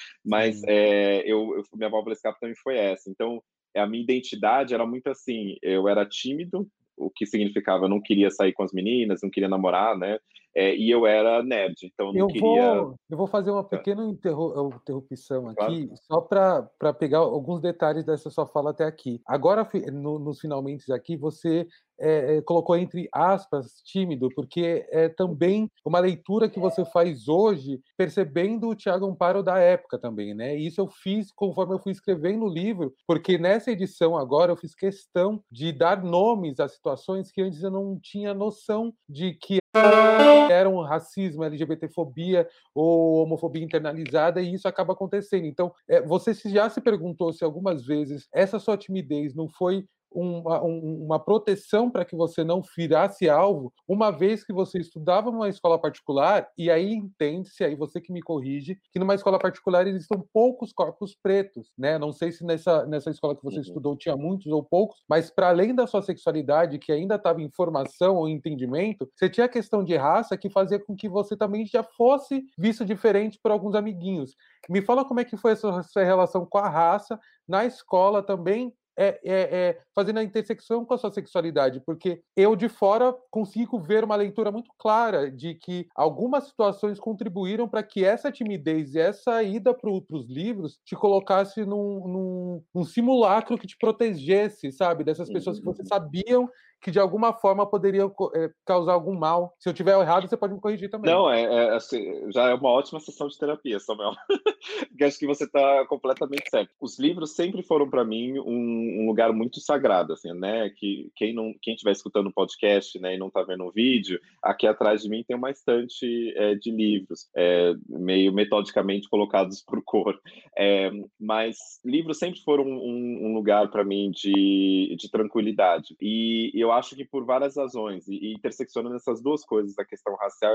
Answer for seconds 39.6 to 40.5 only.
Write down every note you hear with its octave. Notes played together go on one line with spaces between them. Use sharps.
A3
G#3
A3
D4